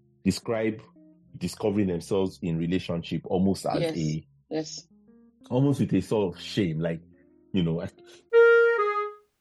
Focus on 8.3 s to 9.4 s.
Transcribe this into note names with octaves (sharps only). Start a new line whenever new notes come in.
A#4
G#4